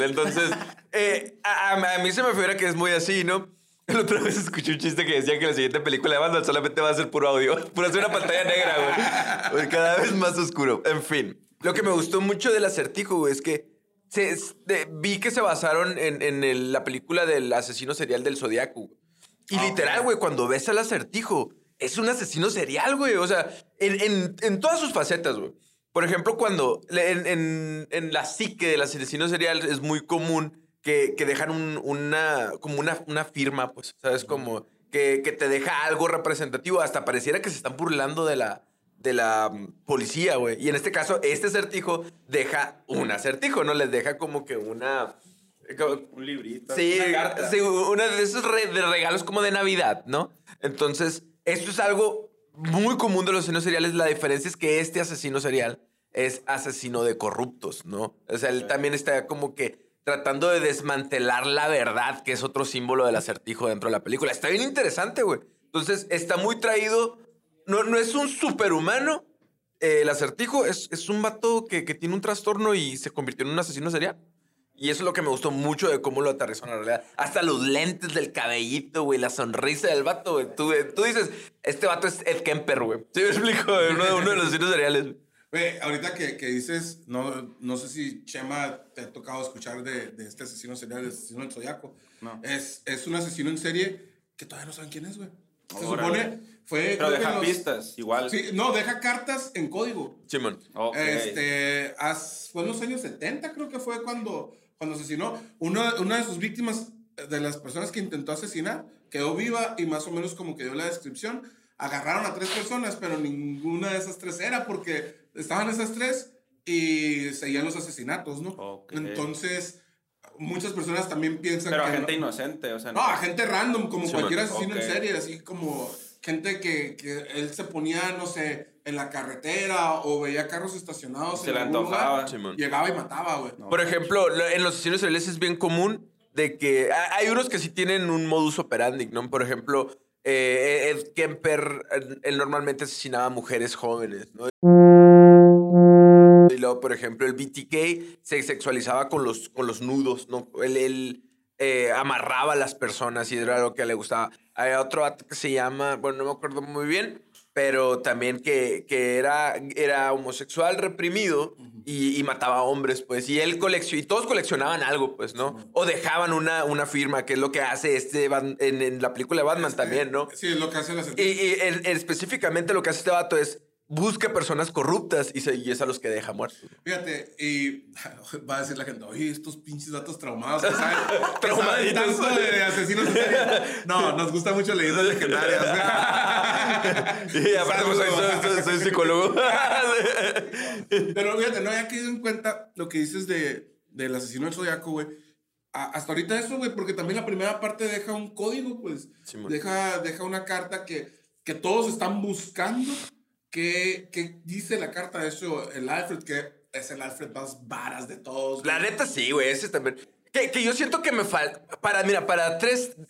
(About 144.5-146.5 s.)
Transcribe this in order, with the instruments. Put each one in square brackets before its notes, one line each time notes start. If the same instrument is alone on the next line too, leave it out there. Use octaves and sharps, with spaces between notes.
[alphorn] F3
F3